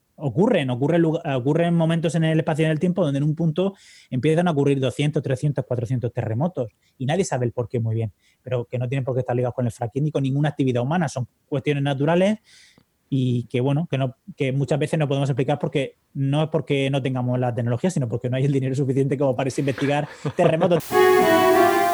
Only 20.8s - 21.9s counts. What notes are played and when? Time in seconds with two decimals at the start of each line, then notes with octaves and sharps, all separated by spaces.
20.91 F#4 G#4
21.22 E4 F#4
21.54 F4 G4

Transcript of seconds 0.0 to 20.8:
ocurren, ocurren, ocurren momentos en el espacio y en el tiempo donde en un punto empiezan a ocurrir 200, 300, 400 terremotos y nadie sabe el por qué muy bien, pero que no tienen por qué estar ligados con el fracking ni con ninguna actividad humana, son cuestiones naturales y que bueno, que, no, que muchas veces no podemos explicar porque no es porque no tengamos la tecnología, sino porque no hay el dinero suficiente como para investigar terremotos